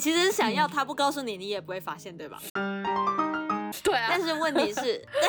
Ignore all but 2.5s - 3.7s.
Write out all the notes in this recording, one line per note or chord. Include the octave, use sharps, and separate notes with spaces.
G3 F6
G3 A#5
C6
D6
D#4 D#6
F6
G#3 D#6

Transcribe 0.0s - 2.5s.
其实想要他不告诉你，你也不会发现，对吧？